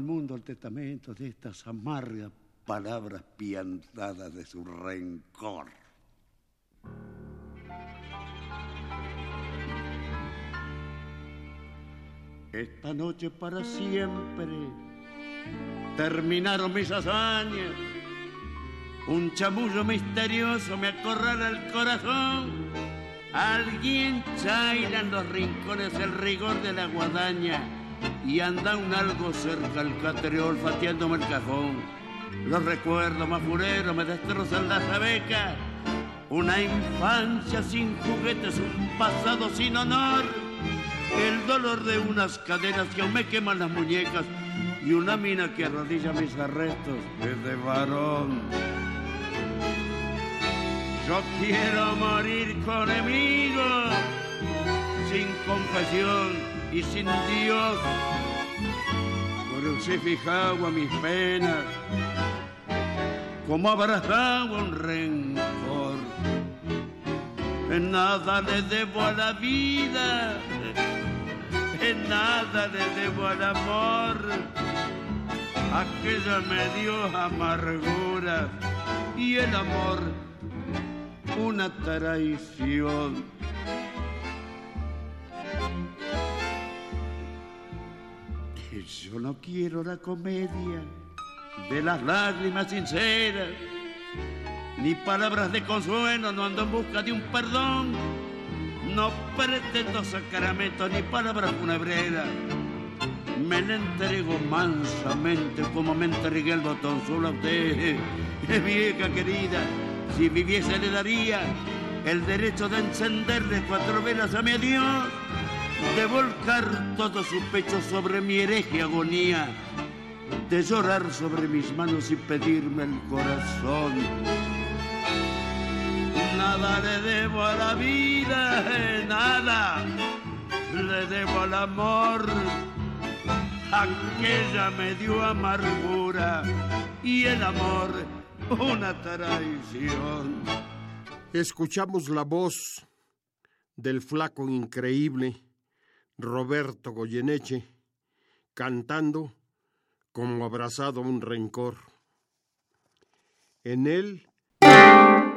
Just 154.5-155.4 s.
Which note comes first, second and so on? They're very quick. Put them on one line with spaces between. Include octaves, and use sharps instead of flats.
G4 D4 C4 A3 G#3